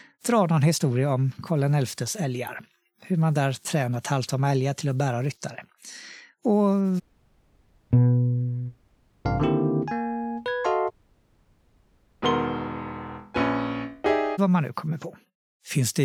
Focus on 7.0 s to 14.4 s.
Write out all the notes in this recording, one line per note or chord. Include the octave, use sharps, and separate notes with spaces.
B2
A1 G2 C3 F5
D3 D#3 A#3 C4 E4 G4
A#3 G#5
B4 G#6
F#4 A4 D#5 F5 A5 C6
E1 D#3 B3 A#4 C6 G7
A#1 C#4 B4 G#5
D#4 G4 G#4 D5 E5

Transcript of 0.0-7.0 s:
dra någon historia om Karl XIs älgar. Hur man där tränat halvtama älgar till att bära ryttare. Och